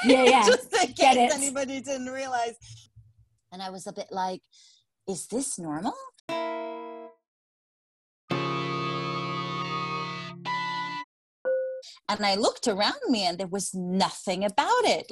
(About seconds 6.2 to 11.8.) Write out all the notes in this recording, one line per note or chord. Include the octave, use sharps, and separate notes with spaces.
A#3 E4
D#2 C#3 F3 E4 A4 C#6 D#6
E5 A#5
D4 B5
C5